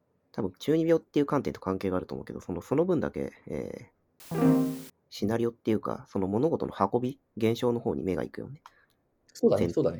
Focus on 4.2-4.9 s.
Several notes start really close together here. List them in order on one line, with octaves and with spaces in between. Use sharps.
E3 G4 A#3 C4 D#3